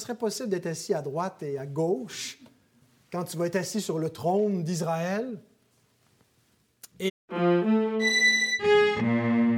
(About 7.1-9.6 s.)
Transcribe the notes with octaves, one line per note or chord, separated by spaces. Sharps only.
F3
A3
B6
G#4
A#2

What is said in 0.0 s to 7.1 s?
serait possible d'être assis à droite et à gauche quand tu vas être assis sur le trône d'Israël? Et